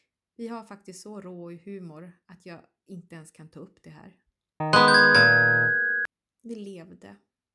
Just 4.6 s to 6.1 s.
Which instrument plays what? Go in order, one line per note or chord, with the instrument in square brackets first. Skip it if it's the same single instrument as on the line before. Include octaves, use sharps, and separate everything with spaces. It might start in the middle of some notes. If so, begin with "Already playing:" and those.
Already playing: [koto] D#3
[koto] G#3 [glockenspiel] F#6
[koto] B3
[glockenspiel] G6
G#6
[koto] A#2 [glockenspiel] G#6